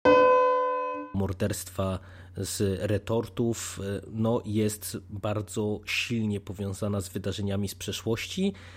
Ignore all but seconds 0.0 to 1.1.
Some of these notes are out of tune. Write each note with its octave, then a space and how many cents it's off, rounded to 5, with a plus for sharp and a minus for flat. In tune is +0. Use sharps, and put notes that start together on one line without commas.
D4 +0 B4 +40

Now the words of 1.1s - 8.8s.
morderstwa z retortów e, no, jest bardzo silnie powiązana z wydarzeniami z przeszłości